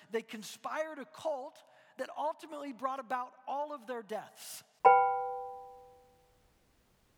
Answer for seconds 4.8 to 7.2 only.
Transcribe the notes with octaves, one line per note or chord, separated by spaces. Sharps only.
B4 G5 B5